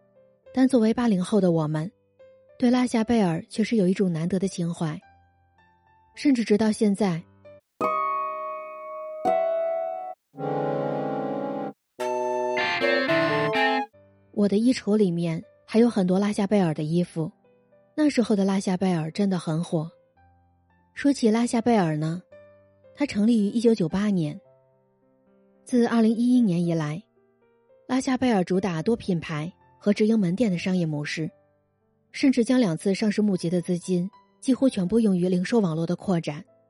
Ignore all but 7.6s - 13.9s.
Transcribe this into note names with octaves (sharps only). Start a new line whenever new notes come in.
D#5 C#6
E5 F#5
D3 E3 G#3 C4 C#4
B2 A5
F4 G4
A#2 C4 C#5
D#3 D4 E4 C6
A3
C4 G5 G#5